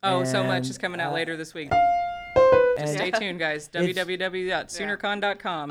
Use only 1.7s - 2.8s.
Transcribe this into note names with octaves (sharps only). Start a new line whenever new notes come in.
F5
C5
B4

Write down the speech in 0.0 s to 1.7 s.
Oh, so much is coming out uh, later this week.